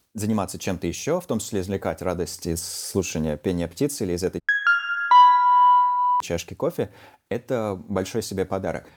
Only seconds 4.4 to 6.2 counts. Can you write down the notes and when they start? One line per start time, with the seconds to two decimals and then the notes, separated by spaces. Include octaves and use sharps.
4.49 G#6
4.67 F6
5.11 B5